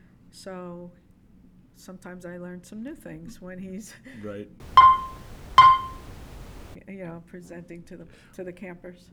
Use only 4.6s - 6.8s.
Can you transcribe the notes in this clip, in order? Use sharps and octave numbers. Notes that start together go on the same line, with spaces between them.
C6
C6